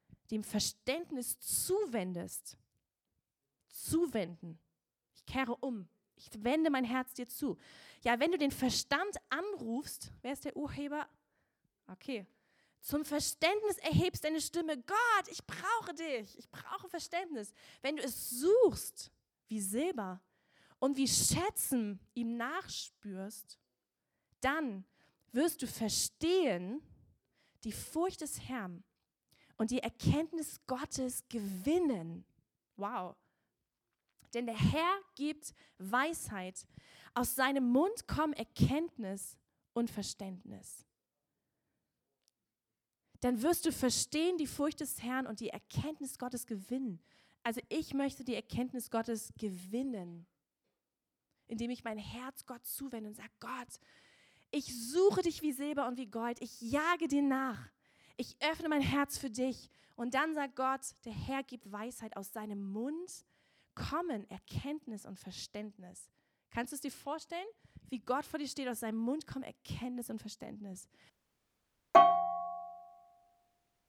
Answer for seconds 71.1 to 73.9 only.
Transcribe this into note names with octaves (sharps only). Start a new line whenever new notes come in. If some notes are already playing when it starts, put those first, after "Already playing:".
F5 G5 C#6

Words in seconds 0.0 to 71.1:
dem Verständnis zuwendest. Zuwenden. Ich kehre um. Ich wende mein Herz dir zu. Ja, wenn du den Verstand anrufst, wer ist der Urheber? Okay, zum Verständnis erhebst deine Stimme, Gott, ich brauche dich, ich brauche Verständnis. Wenn du es suchst wie Silber und wie Schätzen ihm nachspürst, dann wirst du verstehen die Furcht des Herrn und die Erkenntnis Gottes gewinnen. Wow. Denn der Herr gibt Weisheit. Aus seinem Mund kommen Erkenntnis und Verständnis dann wirst du verstehen die Furcht des Herrn und die Erkenntnis Gottes gewinnen. Also ich möchte die Erkenntnis Gottes gewinnen, indem ich mein Herz Gott zuwende und sage, Gott, ich suche dich wie Silber und wie Gold, ich jage dir nach. Ich öffne mein Herz für dich. Und dann sagt Gott, der Herr gibt Weisheit aus seinem Mund, kommen Erkenntnis und Verständnis. Kannst du es dir vorstellen, wie Gott vor dir steht, aus seinem Mund kommen Erkenntnis und Verständnis.